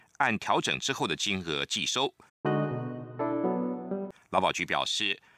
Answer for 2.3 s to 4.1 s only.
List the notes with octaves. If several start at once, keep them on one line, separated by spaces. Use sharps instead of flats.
D3 G#3 D#4 F#4 D#5 F#6
B2
D4 E4 A4
F#3 B3
G3